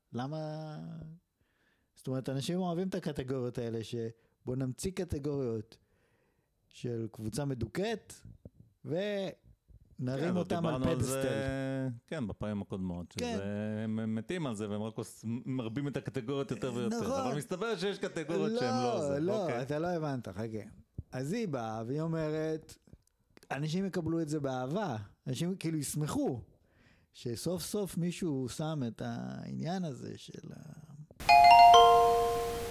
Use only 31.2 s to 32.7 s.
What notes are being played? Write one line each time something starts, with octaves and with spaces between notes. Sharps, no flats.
F5 G#5
F5
A#5
F5
A#4 C6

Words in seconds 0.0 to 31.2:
למה... זאת אומרת, אנשים אוהבים את הקטגוריות האלה, שבוא נמציא קטגוריות של קבוצה מדוכאת, ו... נרים כן, אותם על פדסטל. כן, בפעמים הקודמות, כן. שזה, הם מתים על זה והם רק מרבים את הקטגוריות יותר ויותר, נכון. אבל מסתבר שיש קטגוריות לא, שהן לא זה. לא, אוקיי. אתה לא הבנת, חכה. אז היא באה והיא אומרת, אנשים יקבלו את זה באהבה, אנשים כאילו ישמחו, שסוף סוף מישהו שם את העניין הזה של